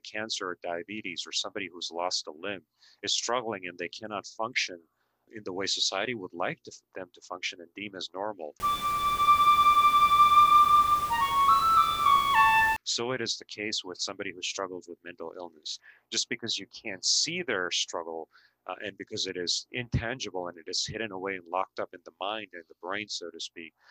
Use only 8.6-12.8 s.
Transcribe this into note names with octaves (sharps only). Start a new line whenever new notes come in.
D6
A#5
C#6
E6
D6
C#6
A5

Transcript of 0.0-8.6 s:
cancer or diabetes, or somebody who's lost a limb is struggling and they cannot function in the way society would like to, them to function and deem as normal.